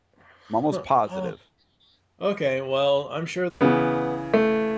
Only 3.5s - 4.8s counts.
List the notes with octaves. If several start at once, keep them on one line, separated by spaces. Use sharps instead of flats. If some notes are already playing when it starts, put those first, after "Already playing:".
C#3 E3 B3
A3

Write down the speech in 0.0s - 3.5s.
I'm almost positive. Oh. Okay, well, I'm sure